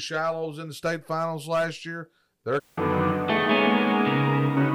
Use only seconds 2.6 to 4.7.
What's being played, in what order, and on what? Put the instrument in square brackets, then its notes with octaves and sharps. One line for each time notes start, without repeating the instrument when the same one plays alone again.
[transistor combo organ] F#2 D3 D#3 [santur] B3 A4
[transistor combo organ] D#3 C#6 [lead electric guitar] A3 [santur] D#4 G#4 D#6
[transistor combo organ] G#3 A#3 [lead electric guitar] B3 C#4
[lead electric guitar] C#3 [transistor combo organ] A#4
[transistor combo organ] C#4 D#4 F#4 [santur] D#5 B5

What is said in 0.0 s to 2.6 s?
Shiloh was in the state finals last year. They're